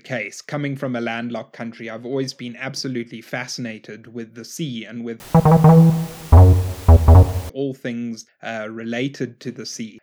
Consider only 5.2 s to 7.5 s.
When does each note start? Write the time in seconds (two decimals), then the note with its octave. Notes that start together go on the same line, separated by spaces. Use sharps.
5.35 E3
5.45 D#3
5.51 E3
5.64 D#3
5.69 E3
6.32 E2
6.37 F#2
6.88 E2
7.08 E2
7.15 F#2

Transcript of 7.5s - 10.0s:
all things uh, related to the sea.